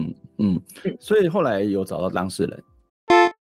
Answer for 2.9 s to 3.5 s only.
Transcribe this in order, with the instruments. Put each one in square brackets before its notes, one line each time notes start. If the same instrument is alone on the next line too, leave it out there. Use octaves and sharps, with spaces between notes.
[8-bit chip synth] F4 [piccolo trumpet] A4